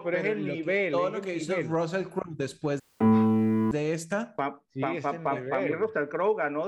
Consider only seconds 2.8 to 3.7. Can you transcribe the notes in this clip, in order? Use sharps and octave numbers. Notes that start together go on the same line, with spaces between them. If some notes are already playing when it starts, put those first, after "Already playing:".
A2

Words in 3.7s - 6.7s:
de esta. Para sí, mí, Russell Crowe ganó